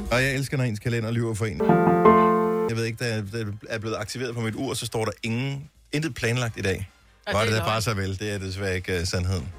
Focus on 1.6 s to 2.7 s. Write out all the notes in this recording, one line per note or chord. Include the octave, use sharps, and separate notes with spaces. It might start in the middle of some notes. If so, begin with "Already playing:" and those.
Already playing: G3 A3
F3
F3
A3 C6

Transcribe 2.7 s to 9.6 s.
Jeg ved ikke, det er blevet aktiveret på mit ur, så står der ingen, intet planlagt i dag. Og Var det det bare så vel? Det er desværre ikke uh, sandheden.